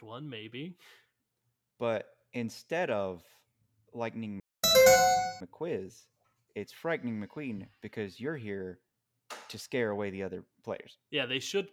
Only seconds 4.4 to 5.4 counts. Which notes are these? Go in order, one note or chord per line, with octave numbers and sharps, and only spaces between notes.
E5
C5
F#5